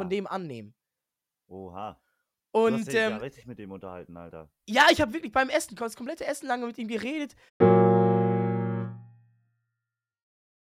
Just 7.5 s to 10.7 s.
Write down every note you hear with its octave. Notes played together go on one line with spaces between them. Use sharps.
A#2 F#3 A#3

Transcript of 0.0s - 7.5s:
von dem annehmen. Oha. du hast Und dich ja ähm, richtig mit dem unterhalten, Alter. ja, ich habe wirklich beim Essen, das komplette Essen lange mit ihm geredet.